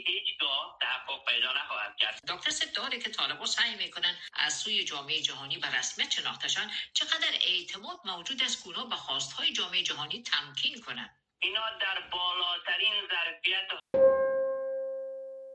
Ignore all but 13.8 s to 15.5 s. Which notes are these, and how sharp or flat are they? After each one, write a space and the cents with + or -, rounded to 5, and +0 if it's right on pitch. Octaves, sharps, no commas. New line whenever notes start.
C5 +35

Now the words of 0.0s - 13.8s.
هیچگاه تحقق پیدا نخواهد کرد. دکتر داره که طالبان سعی می‌کنن از سوی جامعه جهانی به رسمیت شناختشان چقدر اعتماد موجود است که به خواستهای جامعه جهانی تمکین کنند اینا در بالاترین ظرفیت